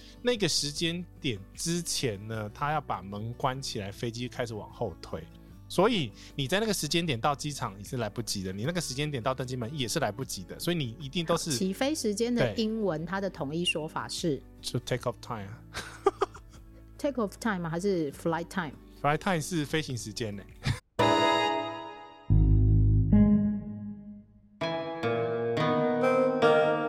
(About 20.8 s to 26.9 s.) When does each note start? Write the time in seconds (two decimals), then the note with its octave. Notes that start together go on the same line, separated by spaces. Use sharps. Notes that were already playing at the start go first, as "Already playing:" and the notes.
20.99 D4 E4 G#4 B4 A#5
22.30 G#1
23.13 G#3
24.61 E3 G#5
25.03 A#2
25.57 D#3 B3
26.02 C4
26.42 D#3 A#3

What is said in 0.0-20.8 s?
那个时间点之前呢，他要把门关起来，飞机开始往后退。所以你在那个时间点到机场你是来不及的，你那个时间点到登机门也是来不及的，所以你一定都是起飞时间的英文，它的统一说法是就 take off time 啊，take off time 吗？还是 flight time？flight time 是飞行时间呢、欸。